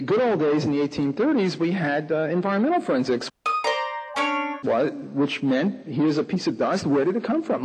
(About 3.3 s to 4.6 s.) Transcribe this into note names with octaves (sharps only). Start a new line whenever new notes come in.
D#6
C5 D5 A#5
C#4 D4 C#5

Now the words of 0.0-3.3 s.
good old days in the 1830s, we had uh, environmental forensics,